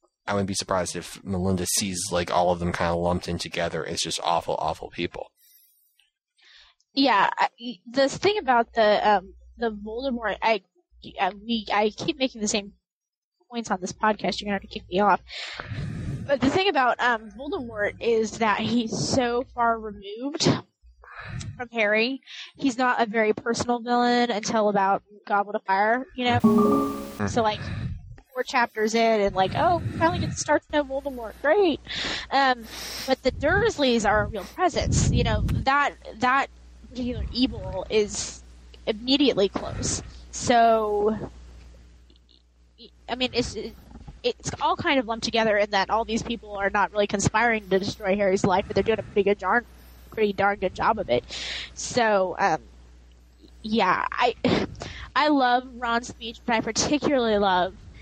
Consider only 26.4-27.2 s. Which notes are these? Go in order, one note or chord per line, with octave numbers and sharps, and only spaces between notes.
G#3 C#6
D6
C#4
D6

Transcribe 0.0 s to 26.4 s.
I wouldn't be surprised if Melinda sees like all of them kind of lumped in together as just awful, awful people. yeah, I, the thing about the um, the Voldemort, I, I we I keep making the same points on this podcast. You're gonna have to kick me off. But the thing about um, Voldemort is that he's so far removed from Harry. He's not a very personal villain until about Goblet of Fire, you know.